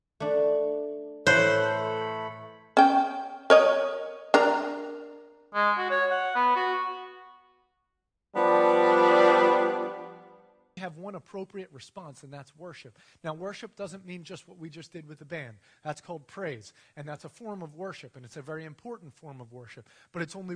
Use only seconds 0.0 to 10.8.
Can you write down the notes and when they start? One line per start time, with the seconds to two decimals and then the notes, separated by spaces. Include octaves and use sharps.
0.20 A3 D4
1.27 A2 E3 A3 A4 C5 C#5 B5 F#6
2.77 C#4 G5
3.50 A#4 C#5 D#5
4.34 D4 A#4 A#5
5.54 G#3
5.78 F#4
5.90 C#5
6.11 F#5
6.35 B3
6.56 F#4
8.36 F3 G3 B3 D4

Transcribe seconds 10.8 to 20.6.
have one appropriate response, and that's worship. Now, worship doesn't mean just what we just did with the band. That's called praise, and that's a form of worship, and it's a very important form of worship, but it's only